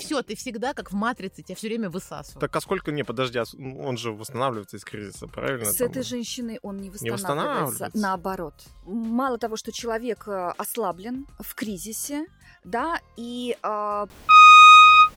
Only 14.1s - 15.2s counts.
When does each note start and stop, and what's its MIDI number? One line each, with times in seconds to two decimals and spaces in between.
14.28 15.02 87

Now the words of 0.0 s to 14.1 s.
все, ты всегда как в матрице, тебя все время высасывают. Так а сколько, не, подожди, а ну, он же восстанавливается из кризиса, правильно? С Там- этой женщиной он не Не восстанавливается. восстанавливается. Наоборот. Мало того, что человек э, ослаблен в кризисе, да, и э,